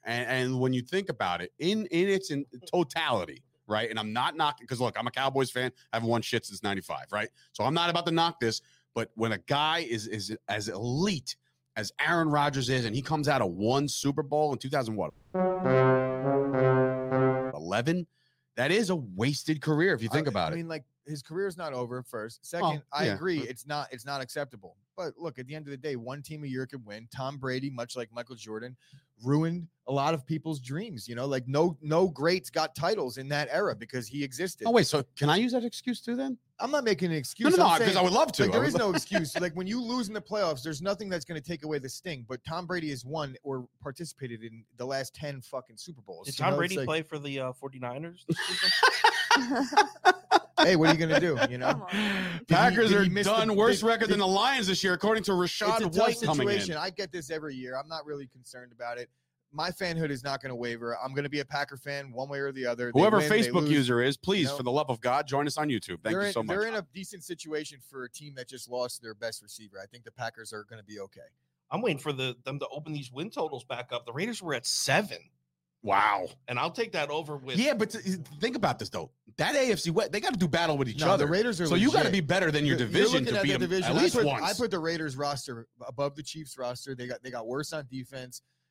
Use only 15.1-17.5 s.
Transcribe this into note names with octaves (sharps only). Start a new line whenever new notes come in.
F#3
C3
C#3
C3
C3